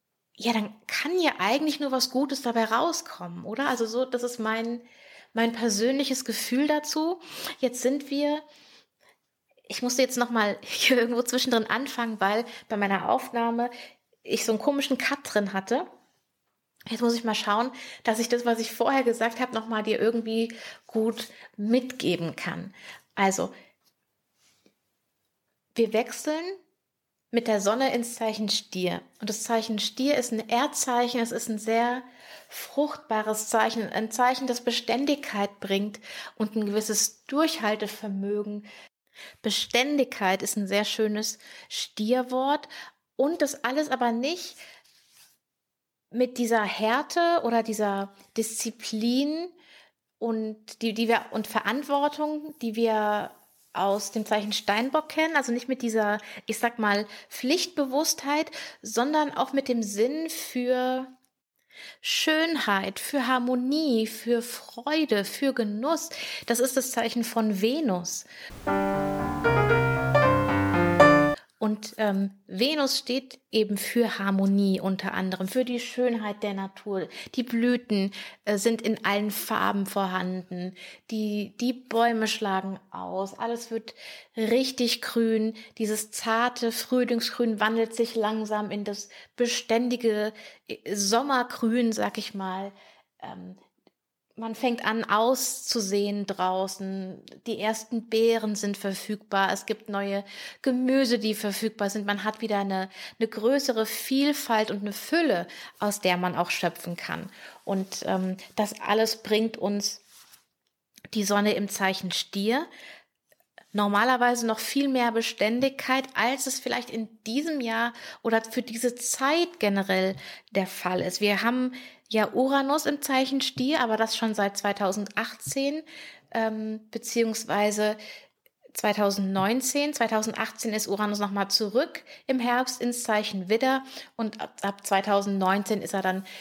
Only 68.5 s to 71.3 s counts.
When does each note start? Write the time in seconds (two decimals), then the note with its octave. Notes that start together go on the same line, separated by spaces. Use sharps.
68.67 G3 D4
68.94 D3
69.19 D#2
69.44 C2 A#4
69.57 G#4
69.69 C2 A#4
69.96 C2
70.15 D5
70.22 G2 C5
70.48 G2
70.74 F3
71.00 D3 D5